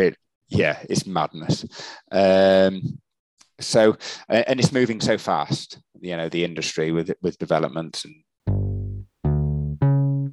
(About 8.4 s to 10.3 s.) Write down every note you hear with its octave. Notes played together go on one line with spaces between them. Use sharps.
G1
D2
C#3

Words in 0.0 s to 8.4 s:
Really, yeah, it's madness. Um, so and it's moving so fast you know the industry with with developments and